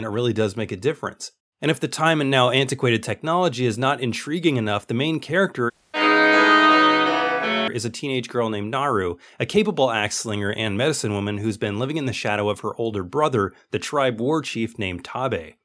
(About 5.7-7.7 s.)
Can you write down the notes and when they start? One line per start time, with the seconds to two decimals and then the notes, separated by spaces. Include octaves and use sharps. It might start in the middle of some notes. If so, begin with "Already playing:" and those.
5.95 C#3 G#3 B3 D#4
6.31 A2 E3 G#3
6.67 C#3 F#3 B3
7.04 C#3 E3 B3
7.40 C#3 F#3 A3